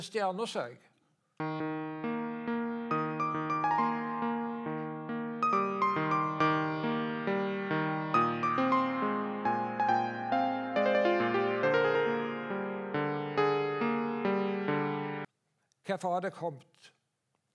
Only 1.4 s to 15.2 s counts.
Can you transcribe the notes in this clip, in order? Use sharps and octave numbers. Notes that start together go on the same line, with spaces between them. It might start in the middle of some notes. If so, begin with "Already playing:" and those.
Already playing: D#3
D#3
A#3
A#3
D#3 D#6
D6
D#3
D6
G#5
A#5
A#3 C6
A#3
D#3
A#3
D#6
G3 D6
C6
D#3
D6
D#3 D6
A#3
G3
D#3
A#2 D#6
D6
C4
C6
G#3
A#2 G#5
G#5
A#2 G5
C4 F5
G#3 D5
C5
D5
F4
A#2
G4
D3 C5
A#4
G#4
A#4
A#3
G3
D3
D3 G#4
A#3
G3
D3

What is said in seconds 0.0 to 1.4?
stjerna seg?